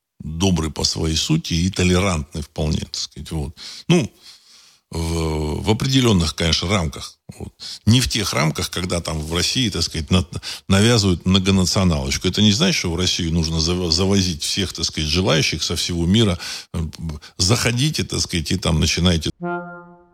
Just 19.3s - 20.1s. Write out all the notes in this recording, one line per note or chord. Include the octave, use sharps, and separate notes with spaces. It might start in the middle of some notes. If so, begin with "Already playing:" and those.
F3